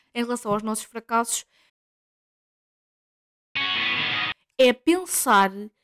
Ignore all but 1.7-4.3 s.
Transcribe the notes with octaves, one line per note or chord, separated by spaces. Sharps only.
C#4 F#4
A2 B3
D#3 B3
G#2 D#5